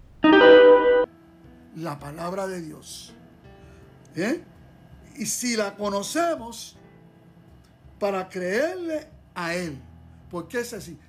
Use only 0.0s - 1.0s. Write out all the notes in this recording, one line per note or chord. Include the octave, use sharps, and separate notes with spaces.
D#4
G4
B4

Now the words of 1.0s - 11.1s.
la palabra de Dios. ¿Eh? Y si la conocemos, para creerle a Él. Porque es así.